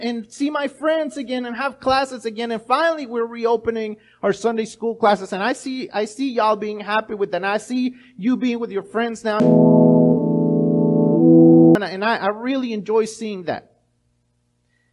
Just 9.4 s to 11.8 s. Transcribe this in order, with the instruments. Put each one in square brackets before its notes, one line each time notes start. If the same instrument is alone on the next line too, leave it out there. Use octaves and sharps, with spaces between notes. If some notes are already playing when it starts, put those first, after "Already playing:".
Already playing: [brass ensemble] E2 B2 A3
E2 D3 A3
A2 E3 B3 E4